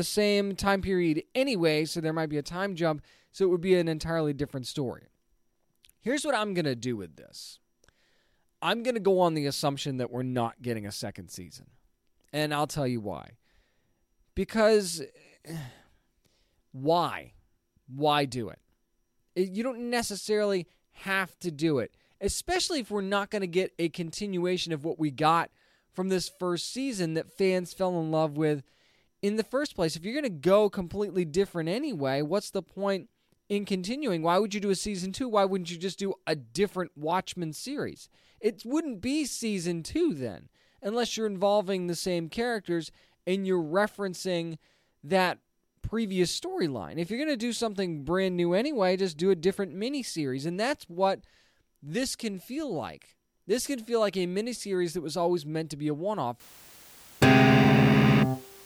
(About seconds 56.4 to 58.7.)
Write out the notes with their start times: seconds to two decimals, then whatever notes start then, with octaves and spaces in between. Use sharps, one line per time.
57.22 D2 C3 G#3